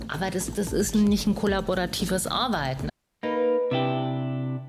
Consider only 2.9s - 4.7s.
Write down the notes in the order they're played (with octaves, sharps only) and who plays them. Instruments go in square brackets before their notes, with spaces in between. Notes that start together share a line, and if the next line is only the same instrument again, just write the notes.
[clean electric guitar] A#3 D#4 [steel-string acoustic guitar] B4
[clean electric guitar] C3 E4 G4 [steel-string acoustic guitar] D4